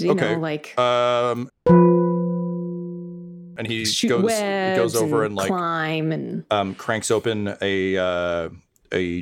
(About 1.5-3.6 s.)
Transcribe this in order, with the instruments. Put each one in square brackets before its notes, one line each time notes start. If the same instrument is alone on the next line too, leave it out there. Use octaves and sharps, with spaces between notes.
[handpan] F3 B4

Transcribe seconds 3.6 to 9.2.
and he goes goes over and, and like climb and um, cranks open a uh, a